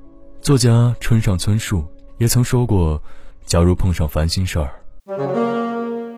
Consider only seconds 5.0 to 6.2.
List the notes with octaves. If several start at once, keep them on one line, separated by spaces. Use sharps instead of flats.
G3
C#3
F#3
A#3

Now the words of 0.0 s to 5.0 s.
作家村上春树也曾说过，假如碰上烦心事儿，